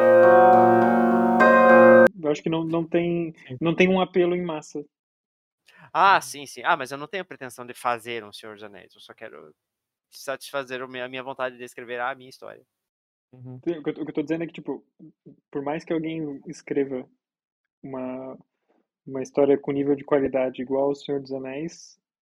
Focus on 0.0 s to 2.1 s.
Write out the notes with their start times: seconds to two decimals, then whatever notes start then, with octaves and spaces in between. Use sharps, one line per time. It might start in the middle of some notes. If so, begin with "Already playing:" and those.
Already playing: A#2 A#4 C5 D#5
0.23 F#3
0.53 A#2
0.82 A#2
1.11 F#3
1.40 F#3 C5 D#5
1.69 A#2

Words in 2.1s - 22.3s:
Eu acho que não, não tem não tem um apelo em massa. Ah, sim, sim. Ah, mas eu não tenho pretensão de fazer um Senhor dos Anéis. Eu só quero satisfazer a minha vontade de escrever a minha história. Uhum. O que eu, o que eu tô dizendo é que, tipo, por mais que alguém escreva uma, uma história com nível de qualidade igual ao Senhor dos Anéis,